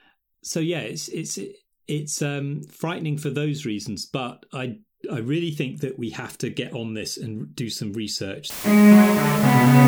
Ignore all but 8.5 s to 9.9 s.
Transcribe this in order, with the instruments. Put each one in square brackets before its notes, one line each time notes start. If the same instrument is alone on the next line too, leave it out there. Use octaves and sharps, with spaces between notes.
[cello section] G#3
[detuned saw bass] F#3
D3
[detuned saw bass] C#3 [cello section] B3
[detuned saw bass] B2
C#3